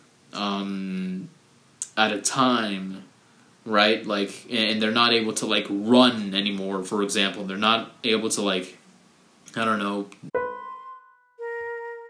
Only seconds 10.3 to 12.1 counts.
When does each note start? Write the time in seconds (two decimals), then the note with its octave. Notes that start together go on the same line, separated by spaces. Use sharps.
10.35 B4 C6
11.39 A#4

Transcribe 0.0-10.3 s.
um, at a time right? Like, and they're not able to like run anymore. For example, they're not able to like, I don't know,